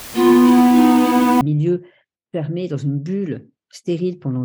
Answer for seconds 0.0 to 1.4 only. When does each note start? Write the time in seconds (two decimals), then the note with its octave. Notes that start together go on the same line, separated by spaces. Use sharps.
0.15 B3 F4
0.44 E4
0.73 D#4
1.03 E4